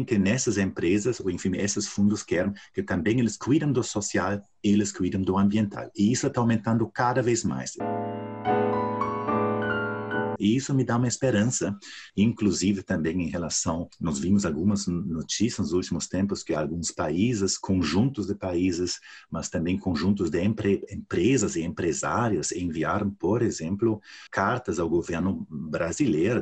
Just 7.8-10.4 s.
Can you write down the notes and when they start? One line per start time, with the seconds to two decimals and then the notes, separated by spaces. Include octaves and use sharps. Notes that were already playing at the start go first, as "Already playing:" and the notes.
Already playing: A2 G#3 B3 D4 F5
8.45 A2 G#3 B3 D4 F#5
8.73 B5
9.01 C#6
9.27 A2 G#3 B3 D4 D6
9.62 F#6
9.70 F6
10.11 A2 G#3 B3 D4 F#6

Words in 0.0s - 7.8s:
que nessas empresas, ou enfim, esses fundos querem que também eles cuidem do social eles cuidam do ambiental. E isso está aumentando cada vez mais.